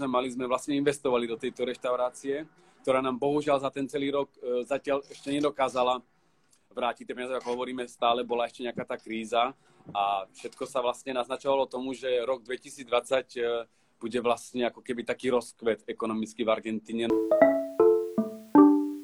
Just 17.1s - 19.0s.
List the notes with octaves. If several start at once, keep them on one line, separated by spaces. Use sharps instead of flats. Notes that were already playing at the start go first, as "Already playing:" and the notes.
Already playing: E4 A4
D#5
C#4 E5
F4 A4
A3
D4 G4